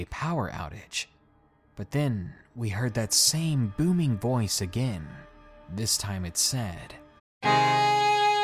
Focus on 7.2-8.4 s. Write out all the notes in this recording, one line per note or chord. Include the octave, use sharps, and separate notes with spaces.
C3 D#3 G#3 G#4